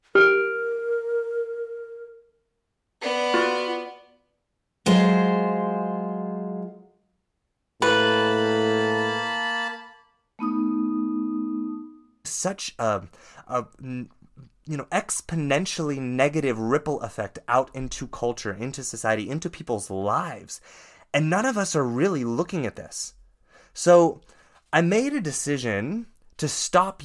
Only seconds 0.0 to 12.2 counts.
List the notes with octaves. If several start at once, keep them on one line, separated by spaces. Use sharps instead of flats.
G4 A#4 F6 D7
B3 D5
F4 F#4
F#3 G#3 F4 C5
A2 A#3 B4 A5 B5
A3 B3 D#4 D#6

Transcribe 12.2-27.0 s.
such a, a you know, exponentially negative ripple effect out into culture, into society, into people's lives. And none of us are really looking at this. So I made a decision to stop